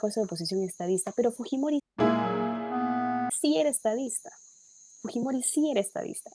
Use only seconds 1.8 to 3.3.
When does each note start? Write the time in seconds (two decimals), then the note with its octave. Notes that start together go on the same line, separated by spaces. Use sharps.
1.98 A#2 G#3 A#3 E4 G#4
2.24 F#3
2.72 B3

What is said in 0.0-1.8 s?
fuerza de oposición estadista, pero Fujimori